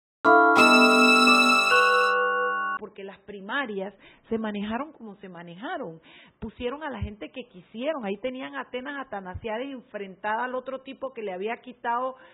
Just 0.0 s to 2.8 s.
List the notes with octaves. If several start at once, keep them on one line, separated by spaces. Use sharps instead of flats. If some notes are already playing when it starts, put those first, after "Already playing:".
D4 E4 A4 F5 C#6 F6
G3 B3 A4 D#5 E6
D5
B4 C#6 F#6 F7